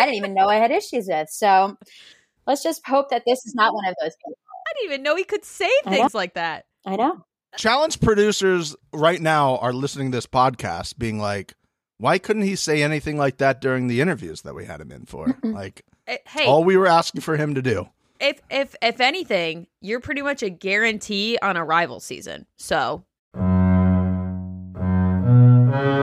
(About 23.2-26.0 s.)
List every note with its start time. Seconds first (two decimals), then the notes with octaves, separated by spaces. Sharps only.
23.37 F#2
24.76 F#2
25.23 B2
25.70 C#3